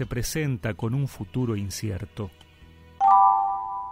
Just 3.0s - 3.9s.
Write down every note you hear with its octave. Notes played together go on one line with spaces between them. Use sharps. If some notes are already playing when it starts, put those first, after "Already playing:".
G5 A5 B5 D6